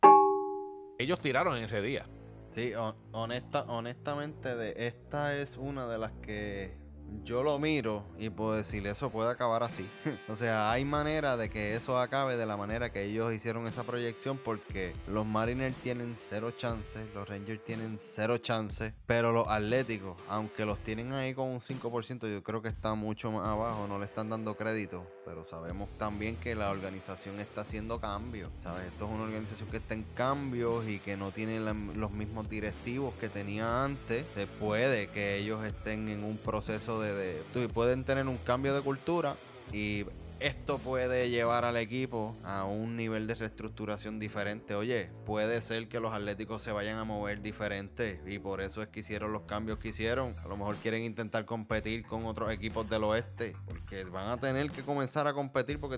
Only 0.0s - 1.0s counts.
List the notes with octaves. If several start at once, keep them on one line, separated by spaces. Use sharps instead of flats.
D#4 G4 G#5 A#5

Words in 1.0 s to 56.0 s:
ellos tiraron en ese día. Sí, honesta, honestamente, de esta es una de las que yo lo miro y puedo decirle, eso puede acabar así. o sea, hay manera de que eso acabe de la manera que ellos hicieron esa proyección porque los Mariners tienen cero chances, los Rangers tienen cero chances, pero los Atléticos, aunque los tienen ahí con un 5%, yo creo que está mucho más abajo, no le están dando crédito, pero sabemos también que la organización está haciendo cambios, ¿sabes? Esto es una organización que está en cambios y que no tiene los mismos directivos que tenía antes. Se puede que ellos estén en un proceso de, pueden tener un cambio de cultura y esto puede llevar al equipo a un nivel de reestructuración diferente. Oye, puede ser que los Atléticos se vayan a mover diferente y por eso es que hicieron los cambios que hicieron. A lo mejor quieren intentar competir con otros equipos del oeste porque van a tener que comenzar a competir porque